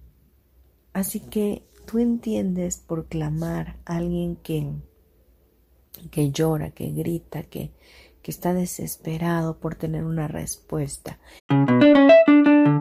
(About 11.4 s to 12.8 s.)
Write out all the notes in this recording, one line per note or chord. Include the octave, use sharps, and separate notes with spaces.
C#3
B2
D4
C#4
E5
D4
D4
D3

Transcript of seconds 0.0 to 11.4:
así que tú entiendes por clamar a alguien que, que llora, que grita, que, que está desesperado por tener una respuesta.